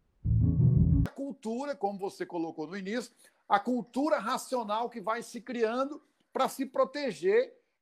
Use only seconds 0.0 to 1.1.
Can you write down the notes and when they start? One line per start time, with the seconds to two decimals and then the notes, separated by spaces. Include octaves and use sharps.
0.25 D1 A1 D2
0.40 E2 C#3
0.58 B2 D3 F3 F#3
0.75 G#1 E2 C#3 G3
0.90 D1 G#1 A#3 C#4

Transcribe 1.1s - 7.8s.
a cultura, como você colocou no início, a cultura racional que vai se criando para se proteger